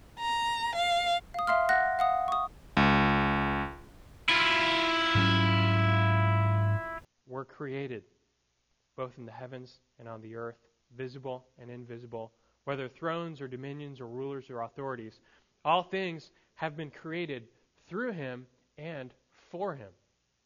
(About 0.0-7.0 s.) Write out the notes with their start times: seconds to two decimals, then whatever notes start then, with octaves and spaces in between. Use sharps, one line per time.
0.20 A#5
0.76 F5
1.34 F5 D#6
1.47 E5 F5 C6 F6
1.69 F#5 F#6 A#6
1.99 F5 F#5 D#6
2.28 C#6 D#6
2.77 C#2
4.29 E4 F4
5.15 G#2 F#3 C#4